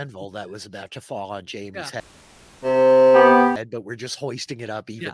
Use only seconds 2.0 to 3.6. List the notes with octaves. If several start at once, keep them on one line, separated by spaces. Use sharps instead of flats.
C3
B3 G4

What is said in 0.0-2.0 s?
anvil that was about to fall on Jamie's yeah.